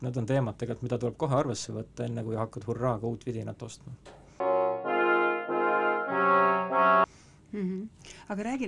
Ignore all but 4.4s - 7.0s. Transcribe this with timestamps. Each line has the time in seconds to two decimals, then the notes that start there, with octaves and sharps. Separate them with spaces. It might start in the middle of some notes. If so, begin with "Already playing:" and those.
Already playing: A#2 F#3 C#4 F4
4.83 D#3 G#3 C4 F4
5.46 D#3 G#3 C4 F4
6.07 C3 F#3 C#4
6.70 C3 F#3 C#4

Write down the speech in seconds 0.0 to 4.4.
need on teemad tegelikult, mida tuleb kohe arvesse võtta, enne kui hakkad hurraaga uut vidinat ostma